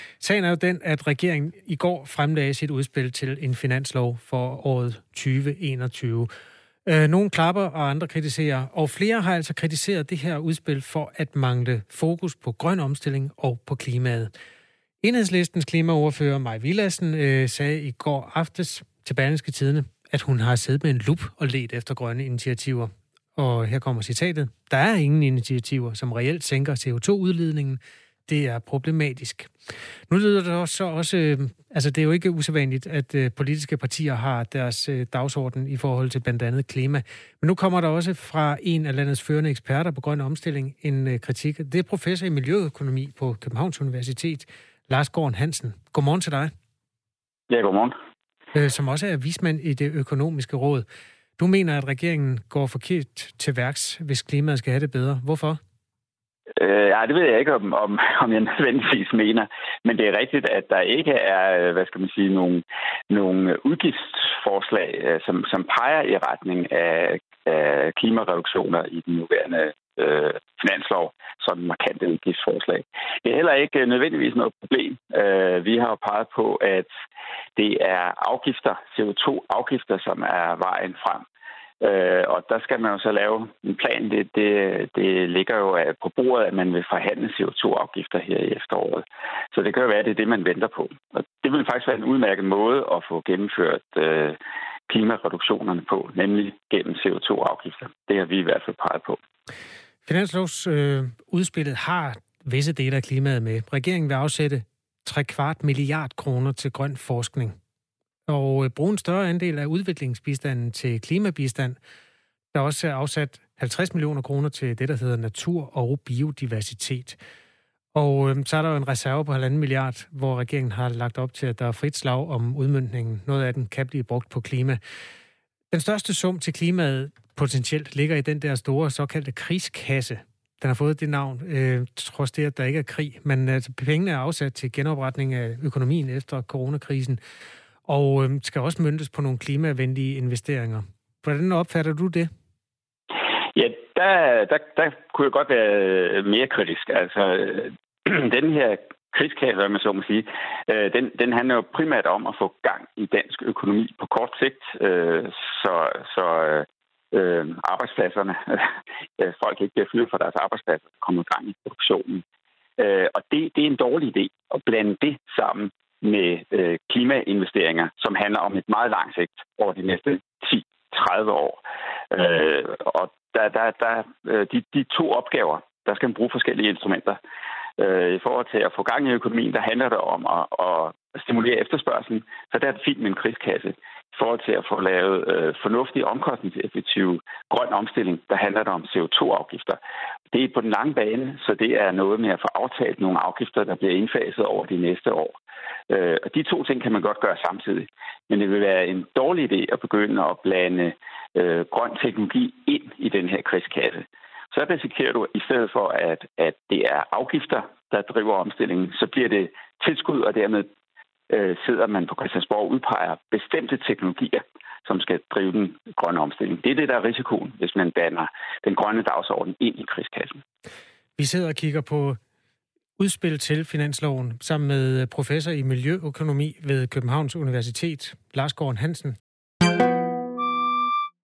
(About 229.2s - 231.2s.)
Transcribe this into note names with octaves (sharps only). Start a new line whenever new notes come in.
F3 G#3 G6 D7
B3 E4 F#4
D6